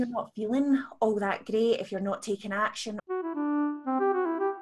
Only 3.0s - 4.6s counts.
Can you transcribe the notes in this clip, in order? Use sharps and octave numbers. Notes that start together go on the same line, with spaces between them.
F#4
E4
D4
C4
G4
F#4
E4
G4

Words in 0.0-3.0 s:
you're not feeling all that great if you're not taking action